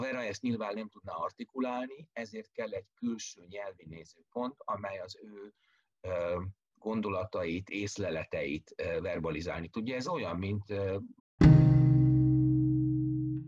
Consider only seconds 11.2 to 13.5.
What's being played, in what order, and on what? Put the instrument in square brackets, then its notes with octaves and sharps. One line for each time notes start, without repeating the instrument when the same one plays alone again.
[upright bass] C2 D#3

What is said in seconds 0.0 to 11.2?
Vera ezt nyilván nem tudná artikulálni, ezért kell egy külső nyelvi nézőpont, amely az ő gondolatait, észleleteit verbalizálni tudja. Ez olyan, mint